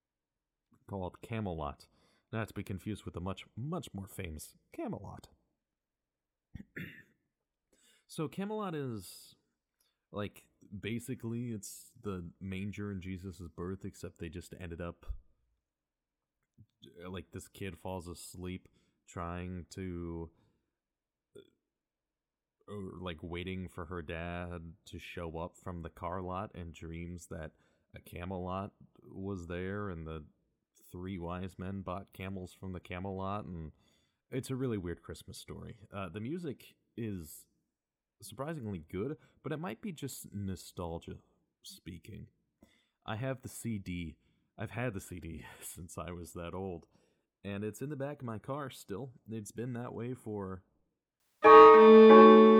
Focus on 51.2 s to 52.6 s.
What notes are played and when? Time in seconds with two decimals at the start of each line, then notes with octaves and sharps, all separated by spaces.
51.44 D#4 A4 D#5 G#5 C#6
51.77 A3
52.09 D#4 F#4 C#5 G#5 C#6